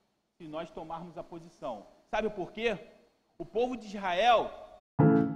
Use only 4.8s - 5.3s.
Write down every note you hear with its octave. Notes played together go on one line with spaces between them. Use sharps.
C#3 E3 A3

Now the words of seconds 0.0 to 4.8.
se nós tomarmos a posição. Sabe por quê? O povo de Israel,